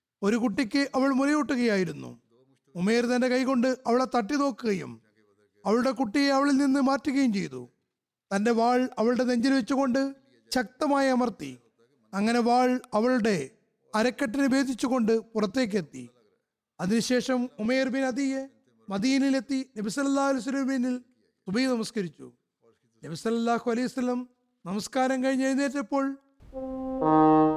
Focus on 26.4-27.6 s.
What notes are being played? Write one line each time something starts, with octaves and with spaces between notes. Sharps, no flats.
C4
D#3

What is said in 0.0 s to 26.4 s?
ഒരു കുട്ടിക്ക് അവൾ മുലയൂട്ടുകയായിരുന്നു. ഉമേർ തന്റെ കൈകൊണ്ട് അവളെ തട്ടി നോക്കുകയും അവളുടെ കുട്ടിയെ അവളിൽ നിന്ന് മാറ്റുകയും ചെയ്തു. തന്റെ വാൾ അവളുടെ നെഞ്ചിൽ വെച്ചുകൊണ്ട് ശക്തമായി അമർത്തി. അങ്ങനെ വാൾ അവളുടെ അരക്കെട്ടിനെ ഭേദിച്ചുകൊണ്ട് പുറത്തേക്കെത്തി. അതിനുശേഷം ഉമേർ ബിൻ അദിയെ മദീനിലെത്തി നബിസല്ലാ അലുസ്ലിമിനിൽ സുബൈ നമസ്കരിച്ചു. നബിസല്ലാഹു അലൈഹി സ്വലം നമസ്കാരം കഴിഞ്ഞ് എഴുന്നേറ്റപ്പോൾ